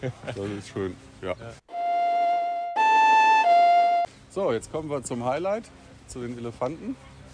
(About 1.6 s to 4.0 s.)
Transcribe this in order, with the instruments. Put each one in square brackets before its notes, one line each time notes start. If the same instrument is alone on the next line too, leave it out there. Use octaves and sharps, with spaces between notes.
[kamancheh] F5
A5
F5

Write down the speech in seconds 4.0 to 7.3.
So, jetzt kommen wir zum Highlight, zu den Elefanten.